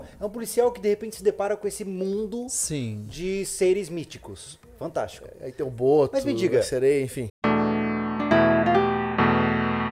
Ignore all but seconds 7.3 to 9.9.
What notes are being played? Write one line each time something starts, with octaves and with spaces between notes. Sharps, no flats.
E2 B2 A3 D4
D4
E2 B2 A3 E4
F4
G4
E2 B2 A3